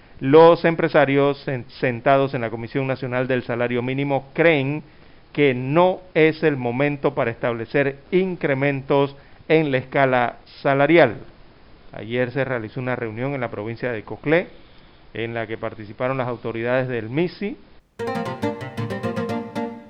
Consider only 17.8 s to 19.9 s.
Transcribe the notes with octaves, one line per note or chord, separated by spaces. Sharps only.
A#3
C4
F3 A#3
C3 F3
A#3 D4
C3
A#2 D3
G3 C4
F3 A#3
F3 A#3
A#3 D4
A#3 D4